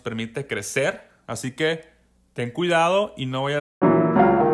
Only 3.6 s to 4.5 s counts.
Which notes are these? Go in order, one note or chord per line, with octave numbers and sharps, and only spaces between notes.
A#2 E3 F#3
C#2 F#3 F5
D#3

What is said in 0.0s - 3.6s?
permite crecer. Así que ten cuidado y no vaya